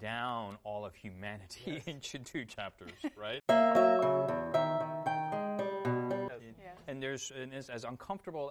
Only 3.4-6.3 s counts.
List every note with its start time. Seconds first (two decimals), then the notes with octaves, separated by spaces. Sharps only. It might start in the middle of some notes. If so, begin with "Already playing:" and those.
3.49 A#3 E5
3.75 F#3 E5
4.02 C#3
4.28 E2
4.54 D#3 E5
4.80 D#3
5.06 D#3 G5
5.32 G#3
5.59 G3
5.85 B2
6.11 G3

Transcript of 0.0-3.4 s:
down all of humanity in ch- two chapters, right?